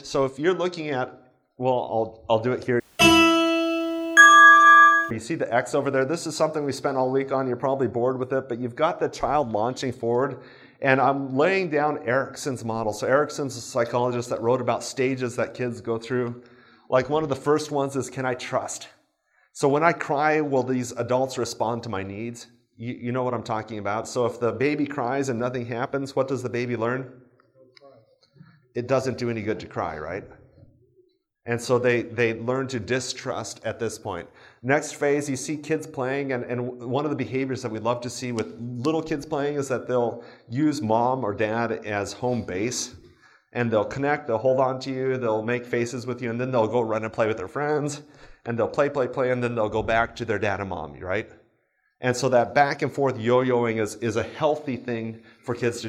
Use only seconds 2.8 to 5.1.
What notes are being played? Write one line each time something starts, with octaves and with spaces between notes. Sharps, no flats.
E4 E5
D6 G#6